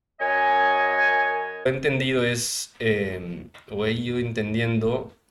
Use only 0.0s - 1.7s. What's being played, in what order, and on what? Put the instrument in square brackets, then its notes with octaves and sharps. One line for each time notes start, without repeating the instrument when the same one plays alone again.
[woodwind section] F#2 C#5 D#5 G#5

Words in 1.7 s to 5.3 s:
he entendido es, eh, o he ido entendiendo,